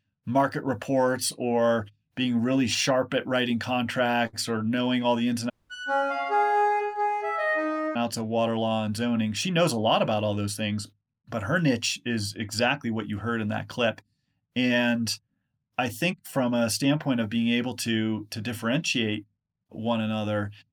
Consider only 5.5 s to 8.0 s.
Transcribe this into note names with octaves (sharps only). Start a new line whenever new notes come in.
F#6
C#4
F5
G#4
G#4
E5
D#5
D#4